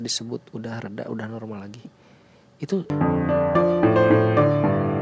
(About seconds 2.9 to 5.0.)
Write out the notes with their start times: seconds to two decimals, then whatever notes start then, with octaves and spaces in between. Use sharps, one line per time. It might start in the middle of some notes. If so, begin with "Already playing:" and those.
Already playing: G2 D3
3.01 F2
3.29 D4
3.55 F3 D5
3.83 A2
3.96 C5
4.10 A2
4.37 D3 D5
4.63 G2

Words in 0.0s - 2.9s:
disebut udah reda udah normal lagi? Itu